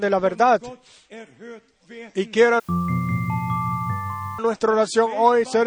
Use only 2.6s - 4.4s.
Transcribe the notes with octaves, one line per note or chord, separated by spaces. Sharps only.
F2 F3 D6
B2 C7
A2 C7
A5
D6
D6
G2 A6
C6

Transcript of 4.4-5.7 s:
nuestra oración hoy ser